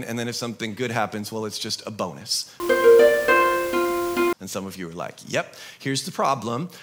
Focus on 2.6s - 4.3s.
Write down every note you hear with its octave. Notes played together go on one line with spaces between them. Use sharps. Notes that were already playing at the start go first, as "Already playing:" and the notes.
Already playing: F4
C5
A#4
D5
F4 C5
F4
F4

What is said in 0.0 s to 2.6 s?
And then if something good happens, well, it's just a bonus.